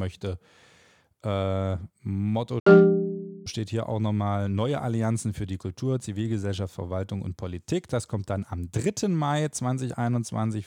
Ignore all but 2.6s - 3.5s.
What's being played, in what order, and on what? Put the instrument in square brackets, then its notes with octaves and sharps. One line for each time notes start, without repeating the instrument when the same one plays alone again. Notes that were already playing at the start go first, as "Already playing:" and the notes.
[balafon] F3 G#3 D4 G4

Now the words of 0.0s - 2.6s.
möchte, äh, Motto